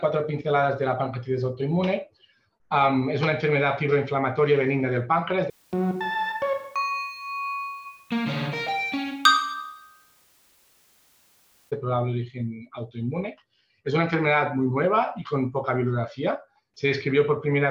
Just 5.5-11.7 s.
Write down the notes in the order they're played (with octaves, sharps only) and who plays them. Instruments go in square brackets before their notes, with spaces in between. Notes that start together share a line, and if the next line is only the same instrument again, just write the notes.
[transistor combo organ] F#3
A5
C#5
[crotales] C#6
[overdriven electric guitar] A#3
D3 C#4
A#4
G5
C#4
[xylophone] D6 D#6 G6